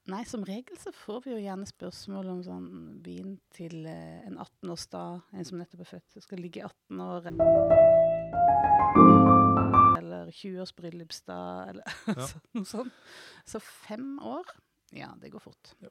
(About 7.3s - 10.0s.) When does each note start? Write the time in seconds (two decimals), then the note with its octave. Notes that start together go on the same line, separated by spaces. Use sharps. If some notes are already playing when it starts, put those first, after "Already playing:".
Already playing: A1 E3
7.39 E5
7.55 D5
7.70 E5
8.33 F5
8.48 G#5
8.64 G#5
8.79 C6
8.95 G#2 F3 A3 C4 F4 D6
9.26 D6
9.57 E6
9.74 D6